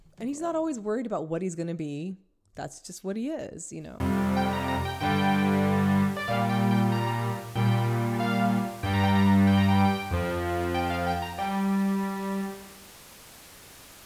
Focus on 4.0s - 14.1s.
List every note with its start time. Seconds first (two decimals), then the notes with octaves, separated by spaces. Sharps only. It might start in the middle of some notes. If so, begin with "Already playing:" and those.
Already playing: F2 C3 G3
4.37 G5
4.53 A#5
4.68 A#5
4.85 G5
5.00 G2 D3 G3 G5
6.17 D5
6.28 A#2 G3 F5
6.49 G5
6.71 G5
6.92 A#5
7.55 A#2 G3 G5
8.20 F5
8.83 G2 G3 G5
8.93 A#5
9.04 G5
9.15 A#5
9.47 G5
9.58 A#5
9.69 G5
10.11 F2 F3
10.74 G5
10.90 F5
11.07 G5
11.22 A#5
11.38 G3 G5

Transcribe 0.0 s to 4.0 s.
And he's not always worried about what he's going to be. That's just what he is, you know.